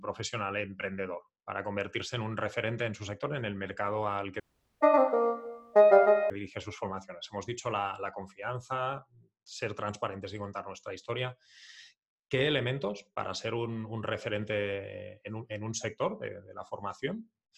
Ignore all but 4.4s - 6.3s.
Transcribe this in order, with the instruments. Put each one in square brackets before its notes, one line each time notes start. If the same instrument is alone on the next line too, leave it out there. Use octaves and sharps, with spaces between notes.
[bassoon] D4 [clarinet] D#5
[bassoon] D4
C4
A#3
[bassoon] G#3 [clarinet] D#5
[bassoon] G3 [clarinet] F5
[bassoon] G#3 [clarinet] D#5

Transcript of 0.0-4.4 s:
profesional emprendedor para convertirse en un referente en su sector, en el mercado al que